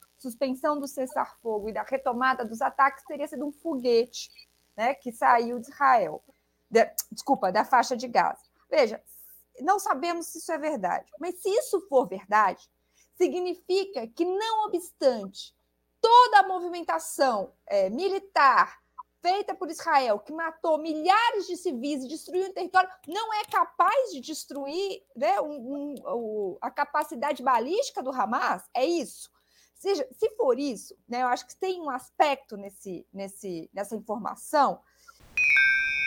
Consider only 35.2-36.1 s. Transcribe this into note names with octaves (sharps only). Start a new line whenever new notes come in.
D#7
D7
C#7
G6